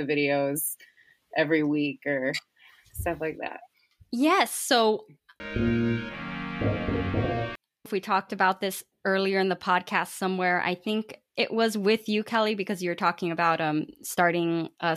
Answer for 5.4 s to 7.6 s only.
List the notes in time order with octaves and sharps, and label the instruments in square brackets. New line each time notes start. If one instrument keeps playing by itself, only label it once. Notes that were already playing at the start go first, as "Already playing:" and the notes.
Already playing: [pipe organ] G#3 D#4 A#4 C#5
[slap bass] A#2
[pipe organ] D#3 F#3 A#3 C#4
[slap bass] G#2
F#2
[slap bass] G#2 [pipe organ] A#3 D#4 F#4
[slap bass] A#2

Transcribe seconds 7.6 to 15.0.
we talked about this earlier in the podcast somewhere. I think it was with you, Kelly, because you were talking about um, starting a